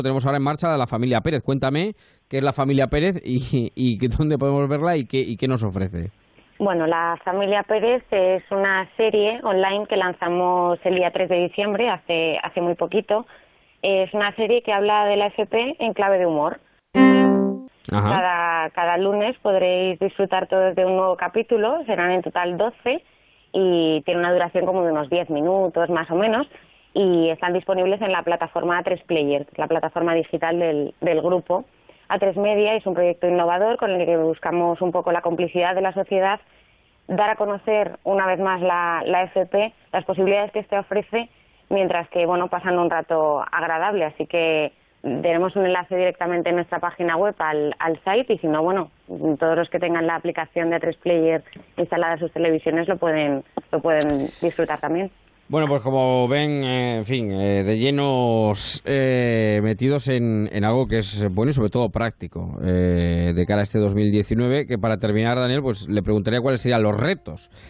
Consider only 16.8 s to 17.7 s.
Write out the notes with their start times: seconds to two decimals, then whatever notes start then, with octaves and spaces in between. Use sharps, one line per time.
16.95 G3 C4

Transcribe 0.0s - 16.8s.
tenemos ahora en marcha la, la familia Pérez. Cuéntame qué es la familia Pérez y, y dónde podemos verla y qué, y qué nos ofrece. Bueno, La Familia Pérez es una serie online que lanzamos el día 3 de diciembre, hace, hace muy poquito. Es una serie que habla de la FP en clave de humor.